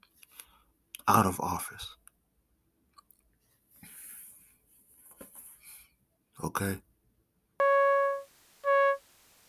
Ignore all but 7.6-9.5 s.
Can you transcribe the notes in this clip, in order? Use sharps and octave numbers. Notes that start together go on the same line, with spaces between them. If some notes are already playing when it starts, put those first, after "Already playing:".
Already playing: C#5
C#5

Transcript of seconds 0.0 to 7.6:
out of office. Okay?